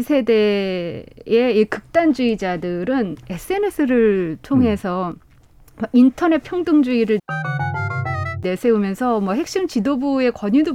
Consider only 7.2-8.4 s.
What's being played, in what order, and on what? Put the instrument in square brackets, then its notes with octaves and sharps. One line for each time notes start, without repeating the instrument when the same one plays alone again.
[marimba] D#3 [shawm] G5
[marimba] C#3 [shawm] F#5
[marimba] G2 [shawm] F#5
[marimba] G#2 [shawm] F5
[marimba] C3 [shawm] F5
[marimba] F#2 [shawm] E5
[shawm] D#5
E5